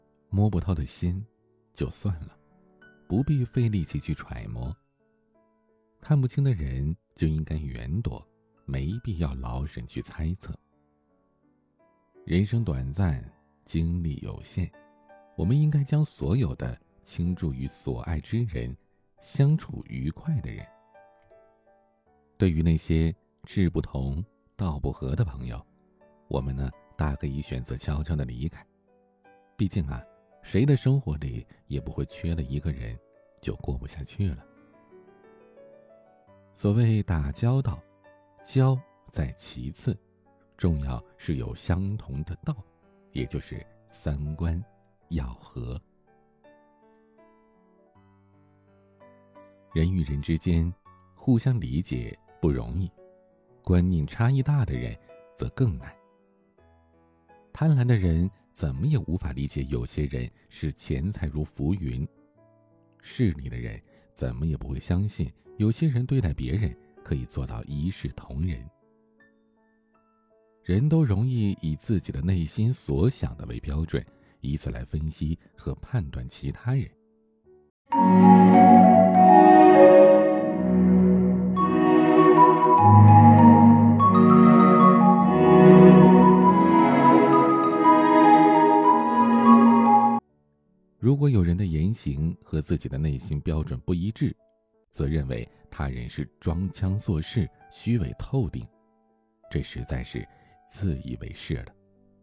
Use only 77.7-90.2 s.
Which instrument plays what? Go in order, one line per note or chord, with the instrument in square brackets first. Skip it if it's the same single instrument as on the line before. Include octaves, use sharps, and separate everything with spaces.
[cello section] G#2 F#3 A#3 C#4 [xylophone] A#5
[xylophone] G#5
F#5
E5
[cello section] E3 G#3 D#4 F#4 [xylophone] F#5
[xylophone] G#5
F#5
D#5
C#5
D#5
[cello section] E2 B2 F#3
[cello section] E3 B3 D#4 F#4 [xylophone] C#6
[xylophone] C#6
B5
B5
[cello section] G#2 D#3 A#3 [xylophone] G#5
[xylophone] G#5
A#5
[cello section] D#3 F#3 A#3 [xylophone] C#6
[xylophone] D#6
E6
D#6
D#6
C#6
G#5
[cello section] E2 D#3 F#3 B3 F#4
[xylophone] A#5
B5
[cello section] C#3 G#3 B3 E4 G#4 [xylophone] B5
[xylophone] A#5
B5
D#6
[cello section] E3 B3 D#4 G#4 [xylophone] D#6
[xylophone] B5
A#5
G#5
A#5
[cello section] B2 A#3 C#4 G#4 [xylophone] B5
[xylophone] B5
C#6
A#5
G#5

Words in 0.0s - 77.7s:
摸不透的心，就算了，不必费力气去揣摩。看不清的人就应该远躲，没必要劳神去猜测。人生短暂，精力有限，我们应该将所有的倾注于所爱之人，相处愉快的人。对于那些志不同、道不合的朋友，我们呢大可以选择悄悄的离开。毕竟啊，谁的生活里也不会缺了一个人就过不下去了。所谓打交道，交在其次。重要是有相同的道，也就是三观要合。人与人之间互相理解不容易，观念差异大的人则更难。贪婪的人怎么也无法理解有些人视钱财如浮云，势利的人怎么也不会相信有些人对待别人可以做到一视同仁。人都容易以自己的内心所想的为标准，以此来分析和判断其他人。